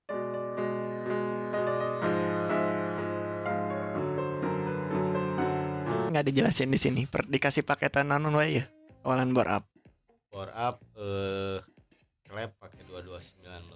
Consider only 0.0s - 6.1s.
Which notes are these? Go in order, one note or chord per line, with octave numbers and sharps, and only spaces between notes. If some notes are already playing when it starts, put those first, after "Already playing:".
B2 G#3 D5
D5
B2 G#3
B2 G#3
B2 G#3 D#5
D5
D#5
G#2 F3 G#3
G#2 F3 G#3 E5
G#2 F3 G#3
G#2 F3 G#3 F5
C#5
C#5
F#2 D3 F#3 C#5
C5
F#2 D3 F#3 A#4
B4
F#2 D3 F#3 A4
C5
F#2 D3 F#3 F#5
A#2 F#3 A3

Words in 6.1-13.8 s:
nggak dijelasin di sini? Per, dikasih paketan nanon wae ya? Awalan bor up. power up eh klep pakai 2219